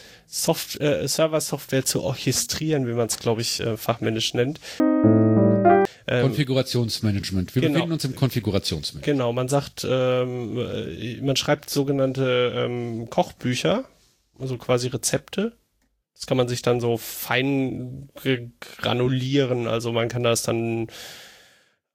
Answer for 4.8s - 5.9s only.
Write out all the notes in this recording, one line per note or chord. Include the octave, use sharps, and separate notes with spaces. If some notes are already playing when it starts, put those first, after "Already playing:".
Already playing: C4 D#4
A2
G3
F4
G4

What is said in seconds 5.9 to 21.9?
Ähm, Konfigurationsmanagement. Wir Genau. befinden uns im Konfigurationsmanagement. Genau, man sagt, ähm, äh, man schreibt sogenannte ähm, Kochbücher, also quasi Rezepte. Das kann man sich dann so fein granulieren, also man kann das dann